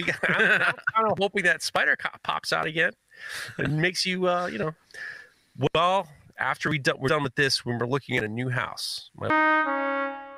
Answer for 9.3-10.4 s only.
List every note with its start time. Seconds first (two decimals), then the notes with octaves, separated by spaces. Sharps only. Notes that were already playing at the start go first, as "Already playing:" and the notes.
Already playing: D#4
9.66 C#4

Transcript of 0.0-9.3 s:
I'm I'm kind of hoping that spider cop pops out again. It makes you uh, you know. Well, after we do, we're done with this, when we're looking at a new house, my